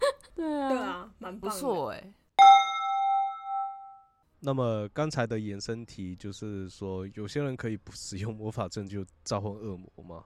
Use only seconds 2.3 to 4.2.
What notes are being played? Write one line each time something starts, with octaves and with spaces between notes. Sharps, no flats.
G5 E6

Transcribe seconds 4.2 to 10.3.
那么刚才的延伸题就是说，有些人可以不使用魔法阵就召唤恶魔吗？